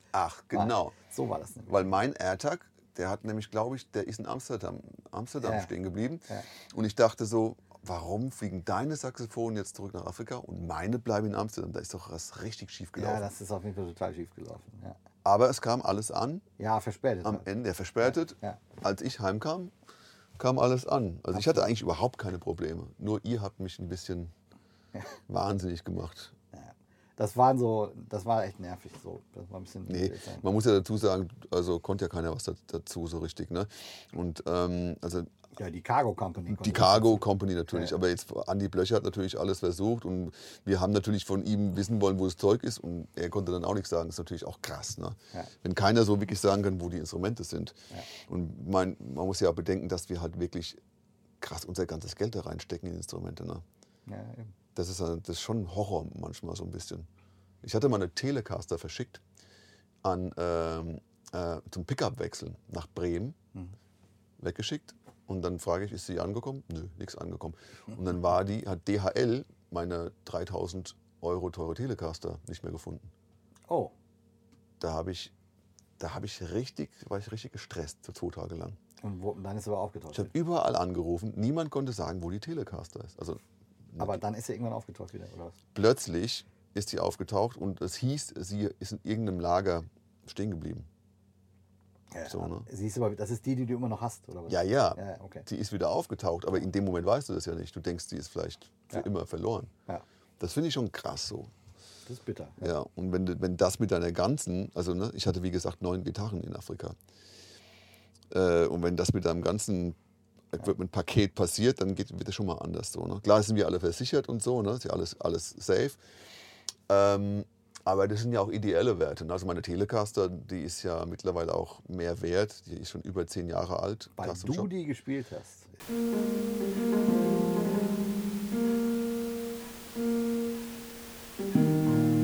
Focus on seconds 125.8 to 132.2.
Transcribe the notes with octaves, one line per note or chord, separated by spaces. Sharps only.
A#3
G#3
G3
A#3
G#3
F3
G3
G#3
G3
G#3
A#3
A#3
G3
D#3
A#2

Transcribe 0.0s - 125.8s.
Ach, war- genau. So war das nämlich. Weil mein AirTag, der hat nämlich, glaube ich, der ist in Amsterdam, Amsterdam Ja. stehen geblieben. Ja. Und ich dachte so, warum fliegen deine Saxophonen jetzt zurück nach Afrika und meine bleiben in Amsterdam? Da ist doch was richtig schief Ja, gelaufen. das ist auf jeden Fall total schief gelaufen. Ja, Aber es kam alles an. ja verspätet. am halt. Ende verspätet. Ja. Als ich heimkam, kam alles an. Also ich hatte eigentlich überhaupt keine Probleme. Nur ihr habt mich ein bisschen wahnsinnig gemacht. Das waren so, das war echt nervig so. Das war ein bisschen. Nee, man muss ja dazu sagen, also konnte ja keiner was da- dazu so richtig. Ne? Und ähm, also Ja, die Cargo Company. die Cargo Company natürlich, Ja. aber jetzt Andi Blöcher hat natürlich alles versucht und wir haben natürlich von ihm wissen wollen, wo das Zeug ist und er konnte dann auch nichts sagen. Das ist natürlich auch krass, ne? Ja. wenn keiner so wirklich sagen kann, wo die Instrumente sind. Und mein, man muss ja auch bedenken, dass wir halt wirklich krass unser ganzes Geld da reinstecken in Instrumente. Ne? Ja, eben. Das, ist, äh, das ist schon ein Horror manchmal so ein bisschen. Ich hatte mal eine Telecaster verschickt an, ähm, äh, zum Pickup wechseln nach Bremen, weggeschickt. Und dann frage ich, ist sie angekommen? Nö, nichts angekommen. Und dann war die, hat DHL meine 3000 Euro teure Telecaster nicht mehr gefunden. Oh, Da habe ich, da habe ich richtig, war ich richtig gestresst für zwei Tage lang. und wo, dann ist er aber aufgetaucht. Ich habe überall angerufen, niemand konnte sagen, wo die Telecaster ist. Also Aber dann ist er irgendwann aufgetaucht wieder, oder was? plötzlich ist sie aufgetaucht und es hieß, sie ist in irgendeinem Lager stehen geblieben. Ja, So, ne? Siehst du, aber das ist die, die du immer noch hast, oder was? Ja, ja, Ja, okay. sie ist wieder aufgetaucht, aber in dem Moment weißt du das ja nicht. Du denkst, sie ist vielleicht für Ja. immer verloren. Ja, Das finde ich schon krass so. das ist bitter. Ja, und wenn, wenn das mit deiner ganzen, also ne, ich hatte wie gesagt neun Gitarren in Afrika. Äh, und wenn das mit deinem ganzen Equipment-Paket passiert, dann geht, wird das schon mal anders. So, ne? Klar sind wir alle versichert und so, ne? ist ja alles, alles safe. Ähm, aber das sind ja auch ideelle Werte. Ne? Also meine Telecaster, die ist ja mittlerweile auch mehr wert. Die ist schon über zehn Jahre alt. Weil Custom du Shop. die gespielt hast.